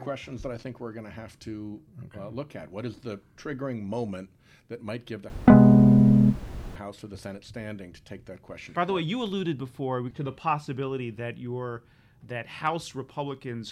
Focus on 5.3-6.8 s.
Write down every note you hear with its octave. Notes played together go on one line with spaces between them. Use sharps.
C3 G#3 B3